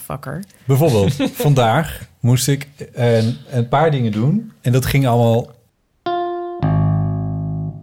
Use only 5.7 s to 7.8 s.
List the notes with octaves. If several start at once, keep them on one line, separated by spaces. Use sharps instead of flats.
F4
G#1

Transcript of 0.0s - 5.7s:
fucker. Bijvoorbeeld, vandaag moest ik een, een paar dingen doen. En dat ging allemaal